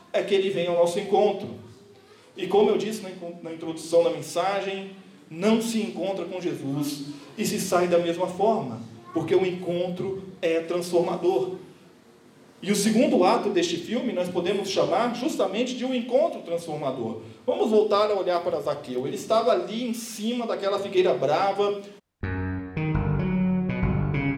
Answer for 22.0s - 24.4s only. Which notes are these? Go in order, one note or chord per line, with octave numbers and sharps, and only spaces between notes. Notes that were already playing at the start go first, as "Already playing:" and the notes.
F#2
D#3
G1
F#3
B2
G1
C#3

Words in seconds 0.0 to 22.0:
é que ele vem ao nosso encontro. E como eu disse na introdução da mensagem, não se encontra com Jesus e se sai da mesma forma, porque o encontro é transformador. E o segundo ato deste filme nós podemos chamar justamente de um encontro transformador. Vamos voltar a olhar para Zaqueu. Ele estava ali em cima daquela figueira brava,